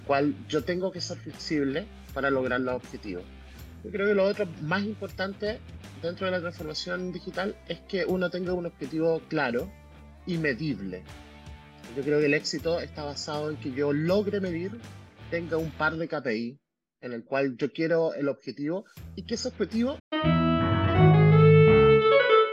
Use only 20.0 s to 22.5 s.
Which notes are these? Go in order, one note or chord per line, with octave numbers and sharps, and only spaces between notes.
D#4
E2 E4
F#2
F#2
F#2 E4
G#1 G#2 F#4
G#4
A4
C#2 C#3
A4
C#5
B4
A4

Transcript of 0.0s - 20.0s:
cual yo tengo que ser flexible para lograr los objetivos. Yo creo que lo otro más importante dentro de la transformación digital es que uno tenga un objetivo claro y medible. Yo creo que el éxito está basado en que yo logre medir, tenga un par de KPI en el cual yo quiero el objetivo y que ese objetivo